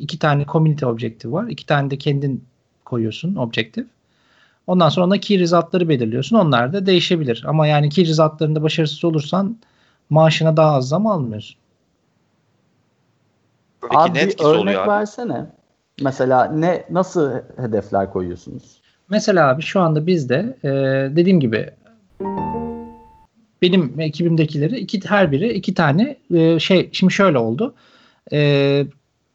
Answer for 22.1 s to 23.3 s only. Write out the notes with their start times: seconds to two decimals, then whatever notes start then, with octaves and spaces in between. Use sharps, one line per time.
22.20 G3 A#5
22.37 D#2 A5
22.53 A#3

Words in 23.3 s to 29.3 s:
benim ekibimdekileri iki her biri iki tane e, şey şimdi şöyle oldu. E,